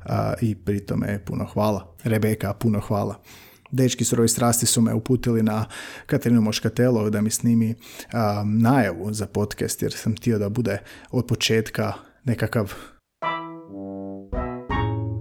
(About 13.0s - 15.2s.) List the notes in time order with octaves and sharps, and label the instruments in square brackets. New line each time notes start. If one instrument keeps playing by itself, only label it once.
[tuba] E3 [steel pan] E5 B5 D6
[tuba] G2
[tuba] B2 [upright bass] B3 [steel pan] B4 D#5 E5
[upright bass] F2 A2 [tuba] C#4 [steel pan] G#4 A#5 C#6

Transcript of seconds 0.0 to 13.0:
i pri tome puno hvala. Rebeka, puno hvala. Dečki surovi strasti su me uputili na Katarinu Moškatelo da mi snimi najavu za podcast jer sam htio da bude od početka nekakav